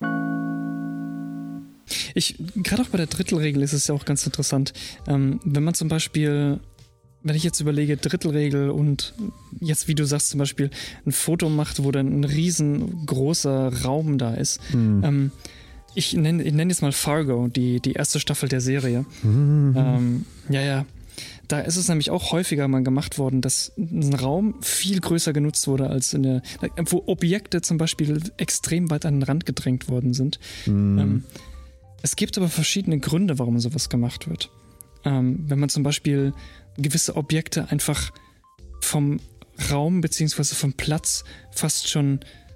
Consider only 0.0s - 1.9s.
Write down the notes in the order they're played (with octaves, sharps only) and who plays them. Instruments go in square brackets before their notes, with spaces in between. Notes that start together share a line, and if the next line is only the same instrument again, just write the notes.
[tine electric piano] E3 A3 C#4 F5 C#6 F#6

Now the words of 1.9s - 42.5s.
Ich, gerade auch bei der Drittelregel ist es ja auch ganz interessant. Ähm, wenn man zum Beispiel wenn ich jetzt überlege, Drittelregel und jetzt, wie du sagst, zum Beispiel ein Foto macht, wo dann ein riesengroßer Raum da ist, mhm. ähm, ich nenne ich nenn jetzt mal Fargo, die, die erste Staffel der Serie. Mhm. Ähm, ja, ja. Da ist es nämlich auch häufiger mal gemacht worden, dass ein Raum viel größer genutzt wurde als in der, wo Objekte zum Beispiel extrem weit an den Rand gedrängt worden sind. Mhm. Ähm, es gibt aber verschiedene Gründe, warum sowas gemacht wird. Ähm, wenn man zum Beispiel gewisse Objekte einfach vom Raum beziehungsweise vom Platz fast schon